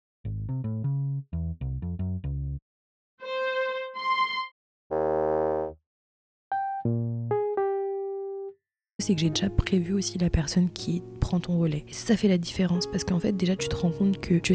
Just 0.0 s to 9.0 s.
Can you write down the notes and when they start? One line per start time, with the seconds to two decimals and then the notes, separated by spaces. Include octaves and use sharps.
0.25 G#1
0.49 C3
0.64 A2
0.84 C#3
1.33 E2
1.61 C2
1.82 F2
1.99 F#2
2.24 C#2
3.23 C5
3.98 C6
4.91 D#2
6.52 G5
6.85 A#2
7.31 G#4
7.57 G4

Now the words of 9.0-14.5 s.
c'est que j'ai déjà prévu aussi la personne qui prend ton relais. Et ça fait la différence parce qu'en fait, déjà, tu te rends compte que tu